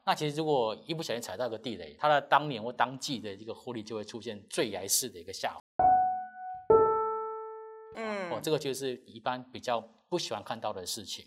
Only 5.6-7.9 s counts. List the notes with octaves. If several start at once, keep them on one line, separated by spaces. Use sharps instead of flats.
F#5
A4